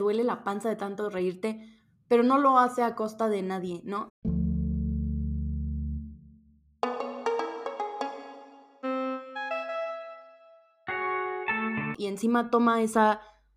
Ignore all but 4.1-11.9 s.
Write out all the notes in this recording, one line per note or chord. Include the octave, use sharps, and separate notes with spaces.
D2 F3 A3
B3
C#5
A#4
E4
C#5
G#4
C#4
C4
G#5
E5
E5
F#4 G#4 C#5
A3 A4 A5
D3 A3